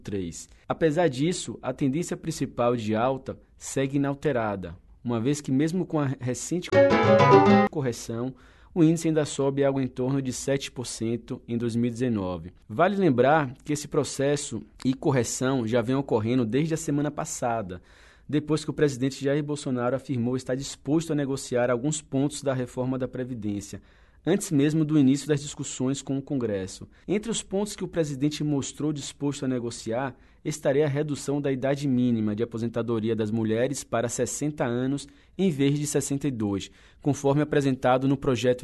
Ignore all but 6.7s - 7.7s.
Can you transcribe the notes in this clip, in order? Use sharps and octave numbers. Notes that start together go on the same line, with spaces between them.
C#4 F#4
E3 A3 B3
C3 G#3 C#4
C#3 B3 B4
D4 G4
G#3 C4